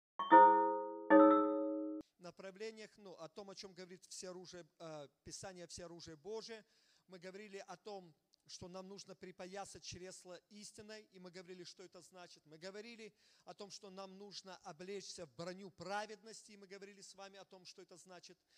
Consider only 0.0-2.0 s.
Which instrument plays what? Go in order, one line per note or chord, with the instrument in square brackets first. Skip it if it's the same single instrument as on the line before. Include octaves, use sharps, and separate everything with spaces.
[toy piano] C#6
E4 G#4 C5 D#6
D#4 G#4 C#5 D#6
E6
E6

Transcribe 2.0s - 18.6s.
направлениях, ну, о том, о чем говорит все оружие, э, Писание «Все оружие Божие». Мы говорили о том, что нам нужно припоясать чресло истиной, и мы говорили, что это значит. Мы говорили о том, что нам нужно облечься в броню праведности, и мы говорили с вами о том, что это значит.